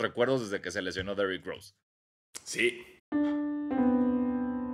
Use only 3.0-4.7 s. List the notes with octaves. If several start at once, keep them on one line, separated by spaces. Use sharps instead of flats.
D4
C4
B3